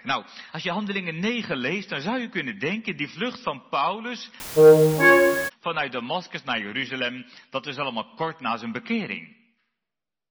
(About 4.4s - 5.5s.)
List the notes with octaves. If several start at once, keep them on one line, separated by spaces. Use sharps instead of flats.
D#3
C#4 F4 C#5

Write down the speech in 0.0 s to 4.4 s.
Nou, als je handelingen 9 leest, dan zou je kunnen denken, die vlucht van Paulus